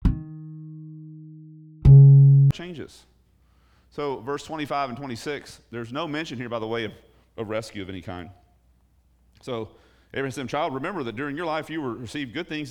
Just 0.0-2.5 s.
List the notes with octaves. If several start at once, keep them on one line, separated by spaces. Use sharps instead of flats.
D#3
C#3